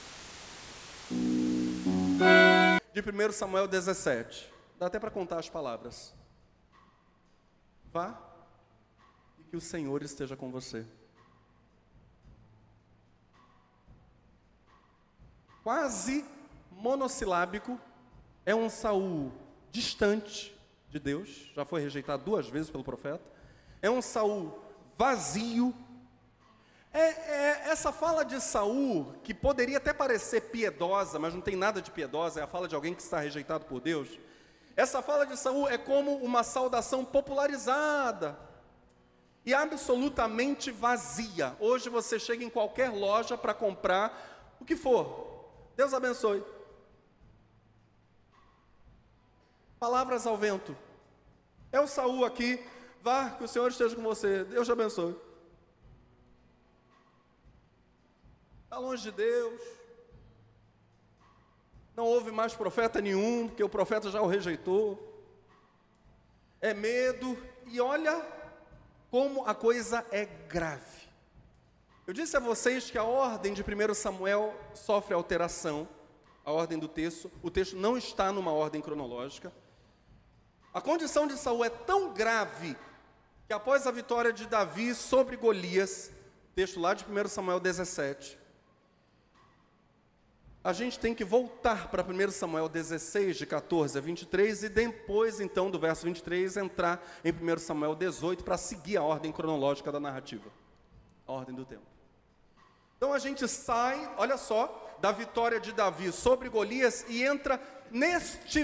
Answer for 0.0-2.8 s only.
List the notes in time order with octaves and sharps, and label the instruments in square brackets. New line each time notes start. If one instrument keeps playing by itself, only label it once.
[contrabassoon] B1
F#2
[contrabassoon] F#3 [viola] E4 F#5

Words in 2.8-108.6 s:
de 1 Samuel 17. Dá até para contar as palavras. Vá e que o Senhor esteja com você. Quase monossilábico, é um Saul distante de Deus, já foi rejeitado duas vezes pelo profeta. É um Saul vazio. É, é, essa fala de Saul, que poderia até parecer piedosa, mas não tem nada de piedosa, é a fala de alguém que está rejeitado por Deus. Essa fala de Saul é como uma saudação popularizada e absolutamente vazia. Hoje você chega em qualquer loja para comprar o que for. Deus abençoe. Palavras ao vento. É o Saul aqui. Vá, que o Senhor esteja com você. Deus te abençoe. Está longe de Deus. Não houve mais profeta nenhum, porque o profeta já o rejeitou. É medo. E olha como a coisa é grave. Eu disse a vocês que a ordem de 1 Samuel sofre alteração, a ordem do texto. O texto não está numa ordem cronológica. A condição de Saul é tão grave que após a vitória de Davi sobre Golias, texto lá de 1 Samuel 17, a gente tem que voltar para 1 Samuel 16, de 14 a 23, e depois, então, do verso 23, entrar em 1 Samuel 18 para seguir a ordem cronológica da narrativa, a ordem do tempo. Então a gente sai, olha só, da vitória de Davi sobre Golias e entra neste